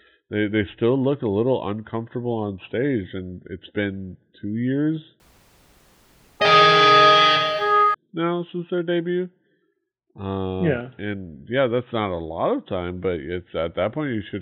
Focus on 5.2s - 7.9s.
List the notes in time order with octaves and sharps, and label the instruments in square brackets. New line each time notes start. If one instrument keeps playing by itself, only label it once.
[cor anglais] G#4 [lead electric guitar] D#5 G5
[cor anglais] G#4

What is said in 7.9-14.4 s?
now since their debut uh, yeah. And yeah, that's not a lot of time, but it's at that point you should